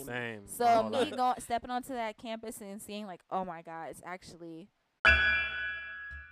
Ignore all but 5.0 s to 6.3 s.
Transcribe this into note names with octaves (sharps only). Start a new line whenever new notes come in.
F#6 G#6 D7 E7